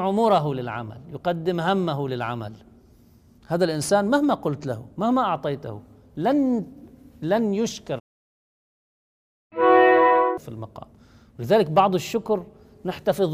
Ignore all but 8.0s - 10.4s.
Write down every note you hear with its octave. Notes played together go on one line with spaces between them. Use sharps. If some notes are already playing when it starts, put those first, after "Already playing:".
E4 F#4 B4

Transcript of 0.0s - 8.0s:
عمره للعمل يقدم همه للعمل هذا الإنسان مهما قلت له مهما أعطيته لن لن يشكر